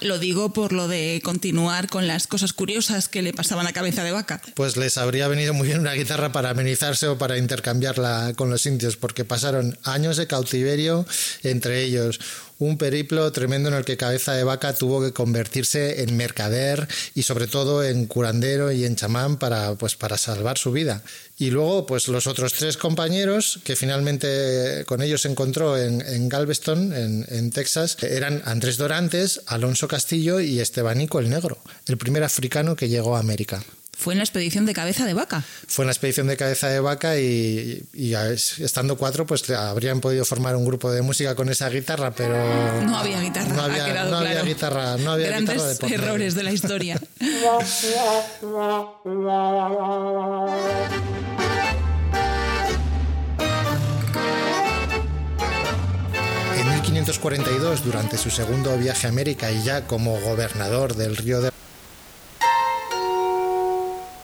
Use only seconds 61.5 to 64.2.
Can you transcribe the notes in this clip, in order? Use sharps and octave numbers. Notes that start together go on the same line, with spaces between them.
A4 C5 A#5
F#4 A#4